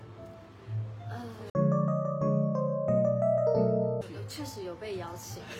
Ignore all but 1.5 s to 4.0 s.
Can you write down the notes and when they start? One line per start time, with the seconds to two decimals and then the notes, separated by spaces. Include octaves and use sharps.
1.55 D3 F3 G#3 C#5
1.72 D5
1.88 D#5
2.05 D5
2.21 D3 F3 G#3 C#5
2.55 C5
2.88 B2 F#3 A3 D#5
3.05 D5
3.22 E5
3.38 D#5
3.47 A#4
3.55 B2 F#3 A3 A4